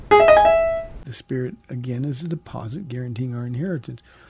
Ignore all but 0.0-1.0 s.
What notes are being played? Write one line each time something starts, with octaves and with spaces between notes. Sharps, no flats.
G#4
E5
D#5
G#5
E5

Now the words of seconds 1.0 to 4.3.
The Spirit, again, is a deposit guaranteeing our inheritance.